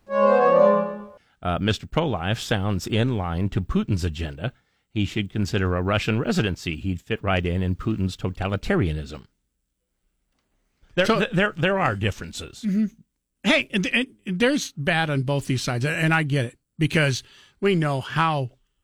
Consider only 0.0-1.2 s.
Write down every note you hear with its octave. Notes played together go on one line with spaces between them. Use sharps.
G#3 C#5
B3 C5
F3 C#5
G#3 D5